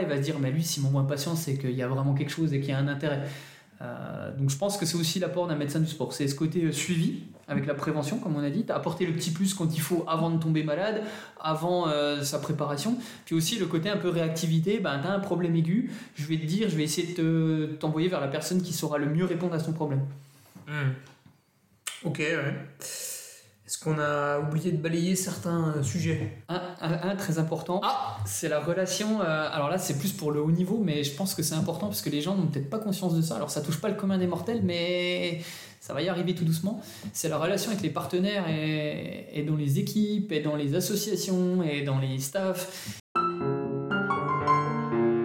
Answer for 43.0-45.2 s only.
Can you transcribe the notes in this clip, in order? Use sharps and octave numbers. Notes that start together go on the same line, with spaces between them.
F3 E6
C#3
C#3
G3 F6
C#6
D3
C6
D3
C6
A#3
A#2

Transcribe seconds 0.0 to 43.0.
Il va se dire, mais lui, s'il m'envoie un patient, c'est qu'il y a vraiment quelque chose et qu'il y a un intérêt. Euh, donc je pense que c'est aussi l'apport d'un médecin du sport. C'est ce côté euh, suivi avec la prévention, comme on a dit. T'as apporté le petit plus quand il faut avant de tomber malade, avant sa préparation. Puis aussi le côté un peu réactivité. Ben, t'as un problème aigu, je vais te dire, je vais essayer de te- t'envoyer vers la personne qui saura le mieux répondre à son problème. Hmm. Ok, ouais. Qu'on a oublié de balayer certains euh, sujets Un, un- un très important, Ah c'est la relation. euh, alors là, c'est plus pour le haut niveau, mais je pense que c'est important parce que les gens n'ont peut-être pas conscience de ça. Alors ça touche pas le commun des mortels, mais ça va y arriver tout doucement. C'est la relation avec les partenaires et, et dans les équipes, et dans les associations, et dans les staffs.